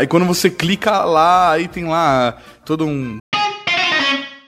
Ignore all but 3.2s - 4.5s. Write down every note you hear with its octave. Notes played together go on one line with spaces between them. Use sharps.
G#4
F4
F#4
F4
D#4
C#4